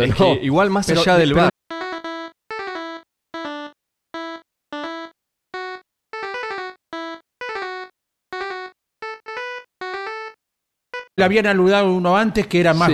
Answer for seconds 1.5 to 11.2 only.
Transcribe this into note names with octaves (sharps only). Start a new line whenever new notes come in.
E4
F#4
E4
E4
A4
G4
F#4
E4
E4
D4
E4
D4
E4
F#4
A4
G4
B4
A4
G4
F#4
E4
B4
A4
G4
F#4
F#4
G4
F#4
A4
A4
B4
F#4
G4
A4
B4